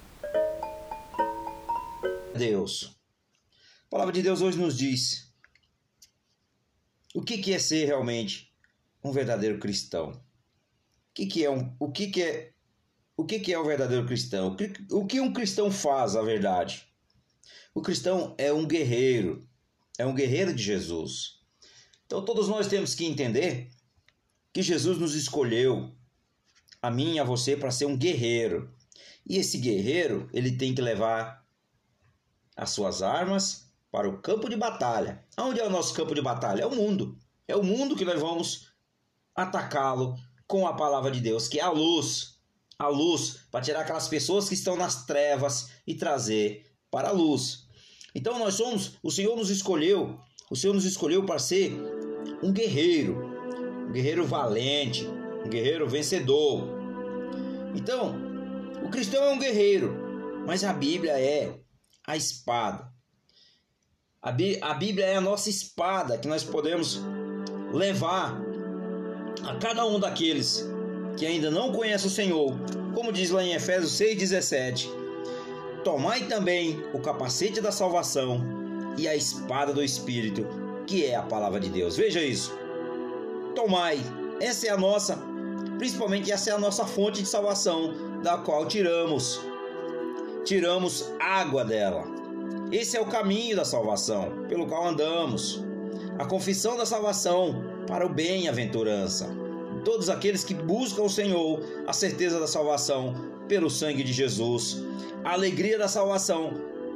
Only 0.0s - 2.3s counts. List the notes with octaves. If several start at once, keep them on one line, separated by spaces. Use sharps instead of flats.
D5
E4 A4 C#5 D#5
A5
A5
B5
E4 A4 C#5 A#5
A5
A#5
B5
F#4 A#4 C#5